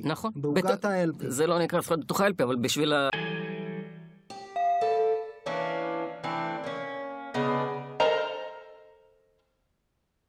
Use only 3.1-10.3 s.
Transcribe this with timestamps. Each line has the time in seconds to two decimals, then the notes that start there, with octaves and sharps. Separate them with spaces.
3.13 E3 F#3 G3 A4 G#5
4.30 G4
4.56 F5
4.81 A4 B4 D5
5.46 E3 A#3 C#4 D4
6.24 E3 A3 C4 D4
6.64 A#3 C#4
7.34 C#3 B3 D4 D#5
8.00 A4 A#4 C5 D#5 A#5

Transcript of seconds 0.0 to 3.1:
נכון. בעוגת בת- ה-LP. זה לא נקרא לפחות בתוך ה-LP, אבל בשביל